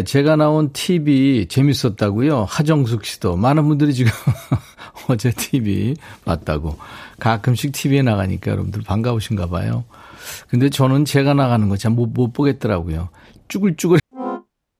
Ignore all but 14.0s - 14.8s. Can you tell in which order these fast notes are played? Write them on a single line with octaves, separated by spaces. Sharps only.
C4 B3 G#3 F4